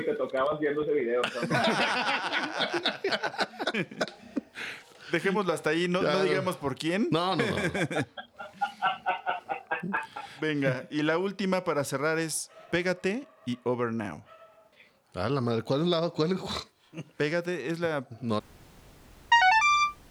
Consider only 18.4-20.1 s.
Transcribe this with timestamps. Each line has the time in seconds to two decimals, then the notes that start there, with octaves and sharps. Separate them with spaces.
19.32 A#5
19.42 F#5
19.51 A5
19.61 D6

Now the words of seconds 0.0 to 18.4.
te tocabas viendo ese video. ¿no? Dejémoslo hasta ahí, no, no digamos por quién. No, no, no. Venga, y la última para cerrar es Pégate y Over Now. Ah, la madre, ¿cuál es la? Cuál? Pégate es la. No